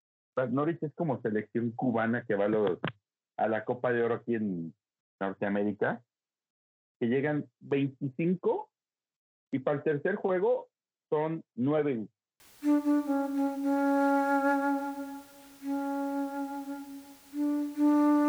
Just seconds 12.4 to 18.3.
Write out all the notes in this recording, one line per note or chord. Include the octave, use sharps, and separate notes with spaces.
D4
D4
C#4
C#4
C#4
C#4
D4
D4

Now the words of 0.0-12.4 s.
Norwich es como selección cubana que va a, los, a la Copa de Oro aquí en Norteamérica, que llegan 25 y para el tercer juego son nueve